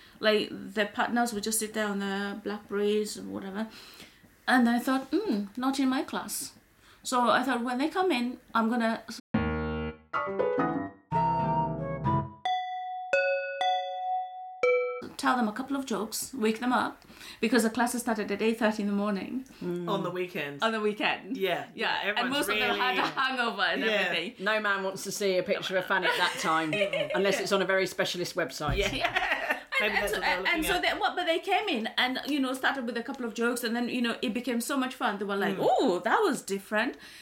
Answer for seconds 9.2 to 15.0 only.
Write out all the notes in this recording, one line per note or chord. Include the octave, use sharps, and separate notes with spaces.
D#2
D5 A5 C#6 D#6 F6 B6
G3
G#4 A4 B4 C#5
D2 E3 F#5 D#6 A#6
G2
C2 E3 A4 E5 A#5
D#3 G3 A#3 G4
C#5
F1 F#2 C#3 G#3 E4 B5 A6
F#5
C#5
F#5
B4